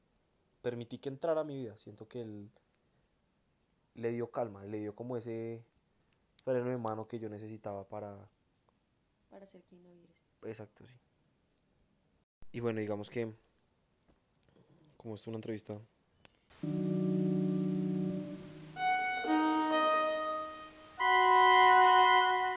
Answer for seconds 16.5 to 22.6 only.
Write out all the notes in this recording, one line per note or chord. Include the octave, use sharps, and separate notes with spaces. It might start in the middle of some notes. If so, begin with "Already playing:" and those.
D#3 F#3 D4
F#5
D#4
D#5
F#4 B5 C6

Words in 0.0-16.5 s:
permití que entrara a mi vida. Siento que Él le dio calma, le dio como ese freno de mano que yo necesitaba para... Para ser quien no eres. Exacto, sí. Y bueno, digamos que, como es una entrevista,